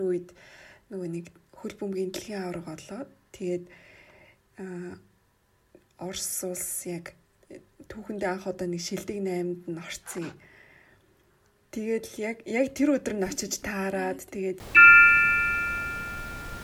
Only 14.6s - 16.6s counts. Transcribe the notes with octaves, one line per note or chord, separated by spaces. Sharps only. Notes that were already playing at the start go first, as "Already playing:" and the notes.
F6 A6 D7 E7